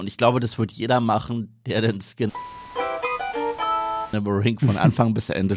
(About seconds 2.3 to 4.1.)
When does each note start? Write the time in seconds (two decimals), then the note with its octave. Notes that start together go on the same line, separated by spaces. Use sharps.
2.35 B5
2.76 E4 G4 B4 C5
3.03 B4 B5 C6 D#6
3.20 F#5 G5
3.34 A#3 D4 A#4
3.58 E4 A4 A5 E6